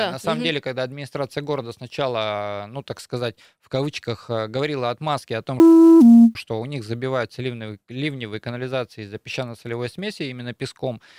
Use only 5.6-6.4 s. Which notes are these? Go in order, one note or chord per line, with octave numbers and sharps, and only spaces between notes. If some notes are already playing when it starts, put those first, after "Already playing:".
Already playing: E4
A#3